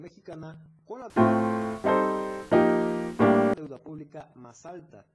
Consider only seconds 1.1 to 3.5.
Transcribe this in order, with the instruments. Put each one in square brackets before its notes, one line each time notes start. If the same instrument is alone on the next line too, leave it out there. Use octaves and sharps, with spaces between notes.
[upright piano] A2 A3 C4 F4
G3 C4 D#4 A4 C5
F3 A#3 D#4 G4
A2 G3 A#3 D4 G4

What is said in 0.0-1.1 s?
Mexicana con la